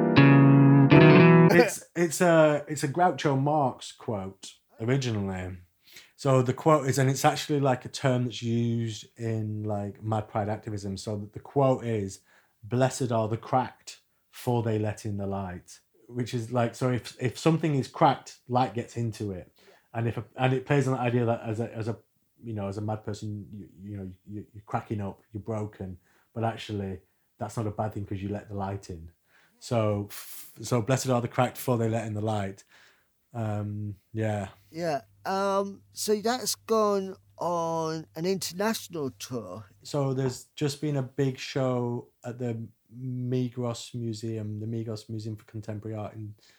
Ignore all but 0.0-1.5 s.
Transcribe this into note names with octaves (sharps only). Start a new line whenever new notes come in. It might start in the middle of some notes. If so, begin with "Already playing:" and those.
Already playing: E3 G3 A#3 D4 F4
C#3
B2 D3 F#3 B3 E4
D#3
D3
F3
E3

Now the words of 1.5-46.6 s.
It's it's a it's a Groucho Marx quote originally. So the quote is, and it's actually like a term that's used in like mad pride activism. So the quote is, "Blessed are the cracked, for they let in the light." Which is like, so if if something is cracked, light gets into it, and if a, and it plays on the idea that as a as a you know as a mad person, you you know you, you're cracking up, you're broken, but actually that's not a bad thing because you let the light in. So, so blessed are the cracked, for they let in the light. Um, yeah, yeah. Um. So that's gone on an international tour. so there's just been a big show at the Migros Museum, the Migros Museum for Contemporary Art in